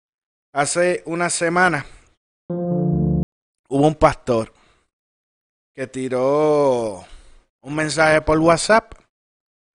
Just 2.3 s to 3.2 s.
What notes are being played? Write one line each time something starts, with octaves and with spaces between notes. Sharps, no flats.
F3
D3
D2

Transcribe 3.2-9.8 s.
hubo un pastor que tiró un mensaje por WhatsApp